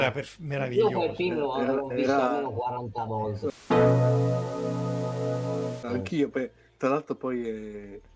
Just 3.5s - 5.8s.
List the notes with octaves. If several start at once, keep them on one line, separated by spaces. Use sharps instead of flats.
B2 F3 C#4 A4 B4 D#5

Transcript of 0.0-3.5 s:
era per... meraviglioso. Io quel film l'ho visto almeno 40 volte.